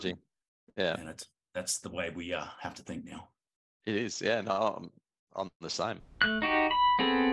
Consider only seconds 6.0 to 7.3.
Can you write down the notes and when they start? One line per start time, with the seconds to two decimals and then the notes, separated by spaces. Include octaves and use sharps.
6.22 A3 F#6
6.42 D#4 F#4 G4
6.71 B5
6.99 B3 C4 G#4 A4